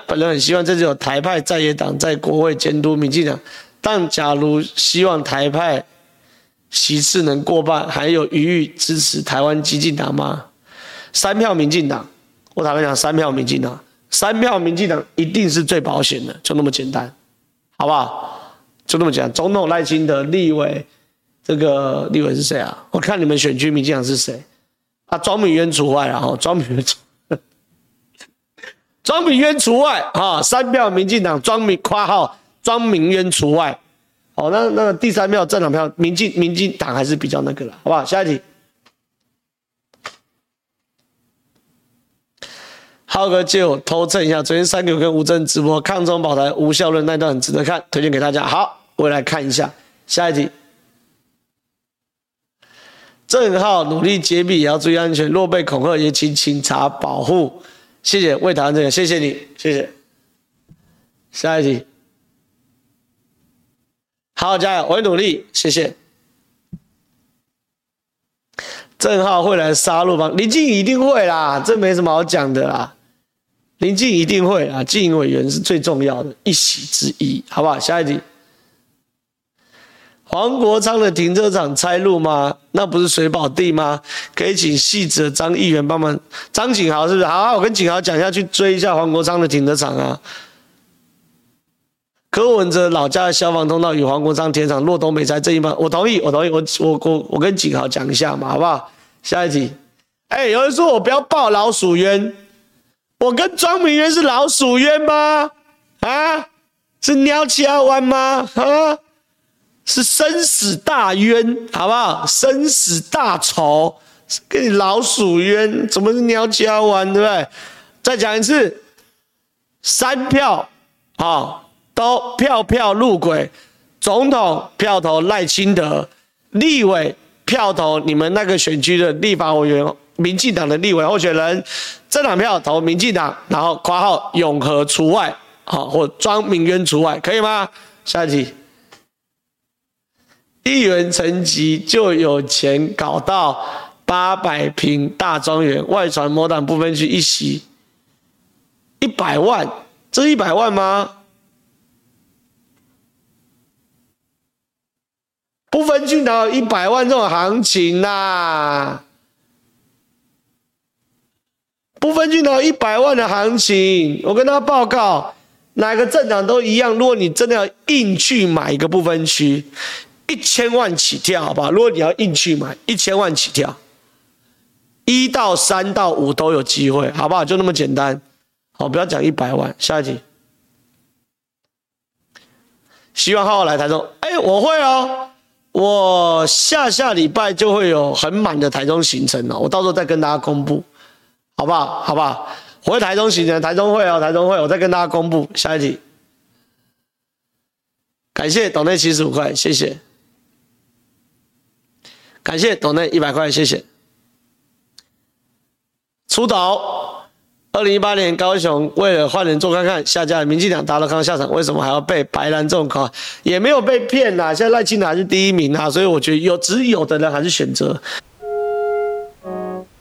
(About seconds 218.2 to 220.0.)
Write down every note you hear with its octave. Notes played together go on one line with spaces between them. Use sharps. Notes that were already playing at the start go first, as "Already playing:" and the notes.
G#4 F5
G#2 F#3 G#3 C#5 D#5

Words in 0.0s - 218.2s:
本人很希望这次有台派在野党在国会监督民进党，但假如希望台派席次能过半，还有余裕支持台湾激进党吗？三票民进党。我坦白讲，三票民进党，三票民进党一定是最保险的，就那么简单，好不好？就那么简单。总统赖清德、立委这个立委是谁啊？我看你们选区民进党是谁？啊，庄敏渊除外啊，哈，庄敏渊除，庄敏渊除外啊，三票民进党，庄敏括号庄敏渊除外。好，那那第三票政党票，民进民进党还是比较那个了，好不好？下一题。浩哥借我偷蹭一下，昨天三九跟吴峥直播抗中保台无效论那段很值得看，推荐给大家。好，我来看一下。下一题。郑浩努力揭弊，也要注意安全。若被恐吓，也请警察保护。谢谢魏台湾这个，谢谢你，谢谢。下一题。好，加油，我会努力，谢谢。郑浩会来杀戮吗？林静一定会啦，这没什么好讲的啦。林静一定会啊，经营委员是最重要的一席之一，好不好？下一题，黄国昌的停车场拆路吗？那不是水宝地吗？可以请细致的张议员帮忙。张景豪是不是？好，我跟景豪讲一下，去追一下黄国昌的停车场啊。柯文哲老家的消防通道与黄国昌停车场若都没拆，这一半我同意，我同意，我我我我跟景豪讲一下嘛，好不好？下一题，哎，有人说我不要报老鼠冤。我跟庄明渊是老鼠冤吗？啊，是鸟枪湾吗？啊，是生死大冤，好不好？生死大仇，跟你老鼠冤，怎么是鸟枪湾？对不对？再讲一次，三票啊、都票票入轨，总统票投赖清德，立委票投你们那个选区的立法委员。民进党的立委候选人，这两票投民进党，然后括号永和除外，好，或庄明渊除外，可以吗？下一题，议员层级就有钱搞到八百坪大庄园，外传某党不分区一席一百万，这一百万吗？不分区哪有一百万这种行情呐、啊？不分区哪有一百万的行情？我跟他报告，哪个政党都一样。如果你真的要硬去买一个不分区，一千万起跳，好不好？如果你要硬去买，一千万起跳，一到三到五都有机会，好不好？就那么简单。好，不要讲一百万。下一题，希望浩浩来台中。哎，我会哦，我下下礼拜就会有很满的台中行程了，我到时候再跟大家公布。好不好？好不好？回台中行程，台中会哦，台中会，我再跟大家公布。下一题，感谢斗内七十五块，谢谢。感谢斗内一百块，谢谢。出岛，二零一八年高雄为了换人做看看，下架民进党达乐康下场，为什么还要被白蓝这种口？也没有被骗呐，现在赖清德还是第一名啊，所以我觉得有只有的人还是选择